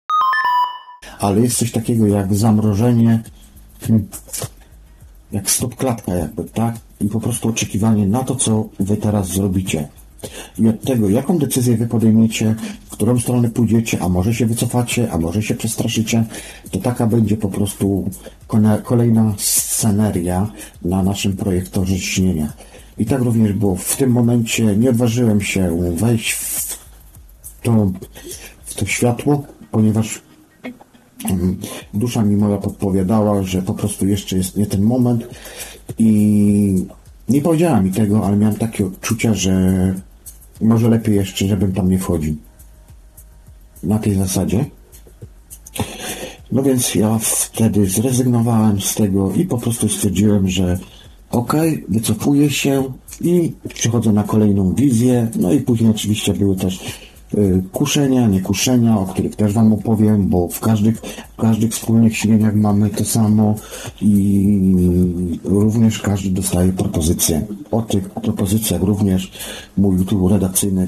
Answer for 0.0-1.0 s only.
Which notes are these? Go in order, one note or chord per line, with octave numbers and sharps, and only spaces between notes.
D#6
C6
A6
B5